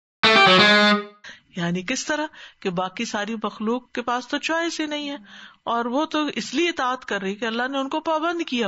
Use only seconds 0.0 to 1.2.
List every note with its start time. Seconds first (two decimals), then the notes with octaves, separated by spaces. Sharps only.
0.24 A3
0.36 G4
0.47 F#3
0.59 G#3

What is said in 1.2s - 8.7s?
یعنی کس طرح کہ باقی ساری مخلوق کے پاس تو چوائس ہی نہیں ہے اور وہ تو اس لیے اطاعت کر رہی کہ اللہ نے ان کو پابند کیا